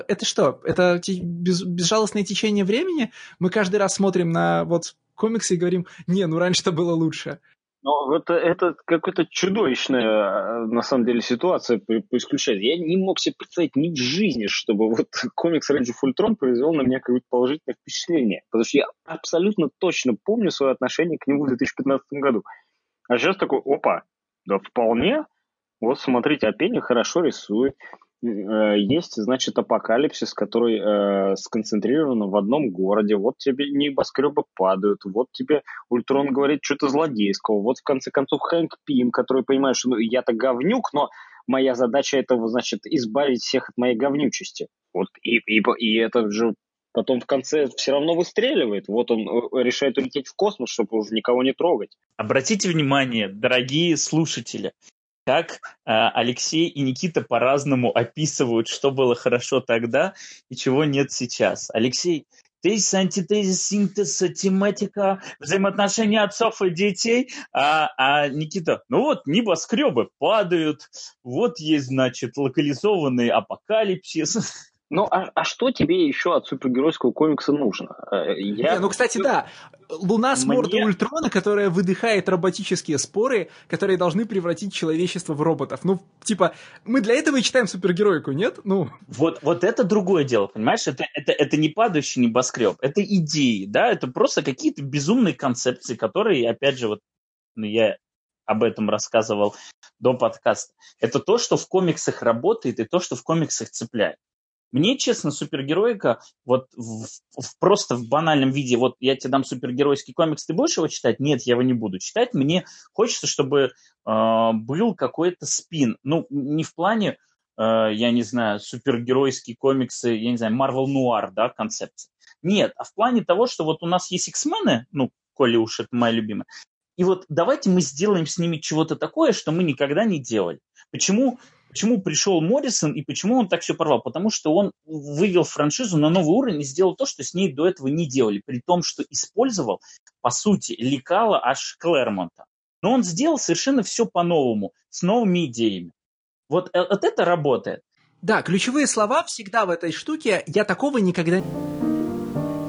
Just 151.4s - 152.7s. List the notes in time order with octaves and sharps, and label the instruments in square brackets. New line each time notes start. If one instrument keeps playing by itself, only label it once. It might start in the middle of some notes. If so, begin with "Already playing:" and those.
Already playing: [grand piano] G1 F2
[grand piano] G1 [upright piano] D4
[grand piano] A#3 [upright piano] D#4
[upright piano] F4
[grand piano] G2
[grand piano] D#3 [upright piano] D4